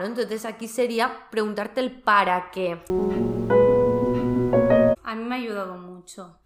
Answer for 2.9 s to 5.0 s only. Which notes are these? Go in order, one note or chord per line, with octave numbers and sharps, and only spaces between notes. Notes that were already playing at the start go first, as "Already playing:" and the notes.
Already playing: F#3
G#3
A#2
A#2
G#3 B4
B3
A#2
B2
B2
B2
A#3 C#5
A#3 D#5